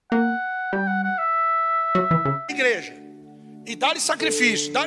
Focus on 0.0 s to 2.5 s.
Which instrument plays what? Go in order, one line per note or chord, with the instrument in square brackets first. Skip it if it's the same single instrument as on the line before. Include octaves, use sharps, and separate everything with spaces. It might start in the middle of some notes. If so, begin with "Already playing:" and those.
[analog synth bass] A#3 [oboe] F#5
[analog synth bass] G3 [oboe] G5
[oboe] F#5
F#5
E5
[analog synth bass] F#3
E3
C#3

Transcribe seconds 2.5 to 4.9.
igreja. E dá-lhe sacrifício. Dá